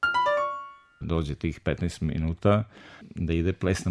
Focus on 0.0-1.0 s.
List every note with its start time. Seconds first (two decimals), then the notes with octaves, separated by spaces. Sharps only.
0.03 F6
0.14 B5
0.26 D5
0.37 C#6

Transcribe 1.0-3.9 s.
dođe tih 15 minuta, da ide plesna